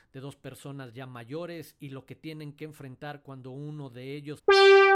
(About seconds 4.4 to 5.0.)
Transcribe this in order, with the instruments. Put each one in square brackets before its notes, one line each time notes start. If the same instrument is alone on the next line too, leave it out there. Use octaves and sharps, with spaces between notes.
[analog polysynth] G4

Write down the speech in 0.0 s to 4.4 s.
de dos personas ya mayores y lo que tienen que enfrentar cuando uno de ellos